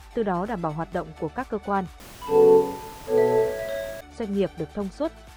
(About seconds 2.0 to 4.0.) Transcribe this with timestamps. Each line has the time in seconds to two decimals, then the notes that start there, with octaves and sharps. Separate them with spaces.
2.22 B5
2.27 C#3 F#3 B3 F#4 A4 A5
3.08 B2 B3 A4 C#5
3.18 E5
3.28 C#5
3.38 E5
3.48 C#5
3.59 E5
3.69 C#5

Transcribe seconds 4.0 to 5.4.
doanh nghiệp được thông suốt.